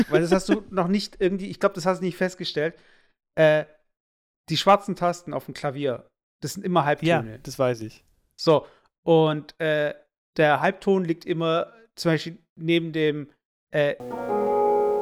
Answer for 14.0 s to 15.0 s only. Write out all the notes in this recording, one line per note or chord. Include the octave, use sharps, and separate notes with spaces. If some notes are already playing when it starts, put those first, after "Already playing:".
Already playing: B2
A#3 A#4
F#3
G#3 G#4
F#3
G#3 G#4
F3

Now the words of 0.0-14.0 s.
weil das hast du noch nicht irgendwie, ich glaube, das hast du nicht festgestellt. Äh, die schwarzen Tasten auf dem Klavier, das sind immer Ja, Halbtöne. das weiß ich. So, und äh, der Halbton liegt immer, zum Beispiel neben dem äh,